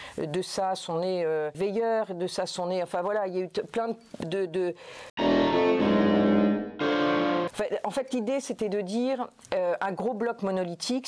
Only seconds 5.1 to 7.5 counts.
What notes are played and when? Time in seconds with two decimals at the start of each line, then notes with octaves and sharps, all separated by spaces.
5.19 E1 A3 A#5
5.52 F2 A3
5.79 D1 G#3 D#4
6.81 D3 F4 C5 C#5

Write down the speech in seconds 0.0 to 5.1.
de ça son nez veilleur, de ça son nez. Enfin voilà, il y a eu plein de. de